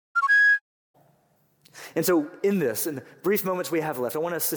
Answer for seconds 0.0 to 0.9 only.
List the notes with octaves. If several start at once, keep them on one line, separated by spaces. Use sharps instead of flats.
F6
C#6
G#6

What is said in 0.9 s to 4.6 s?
And so, in this, in the brief moments we have left, I want us to